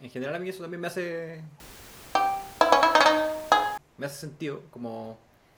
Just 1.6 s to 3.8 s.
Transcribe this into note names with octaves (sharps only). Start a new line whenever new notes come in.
G4
E4
C#4
E4
D#4
C#4
D#4
G#4